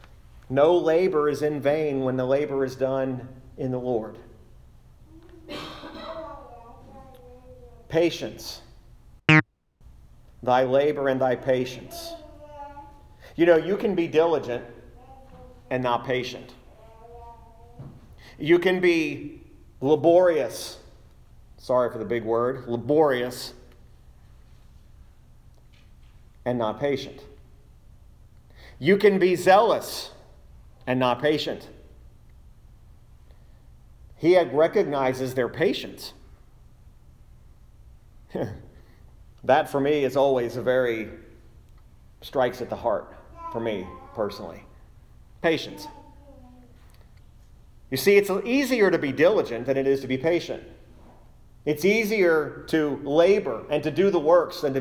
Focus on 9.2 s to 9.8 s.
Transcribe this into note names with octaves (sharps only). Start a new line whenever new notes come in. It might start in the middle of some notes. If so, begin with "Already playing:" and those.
D#3